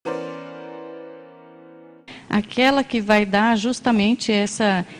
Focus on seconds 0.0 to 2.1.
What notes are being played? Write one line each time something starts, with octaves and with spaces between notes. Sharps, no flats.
E3 B3 C#4 A#4 C5 D5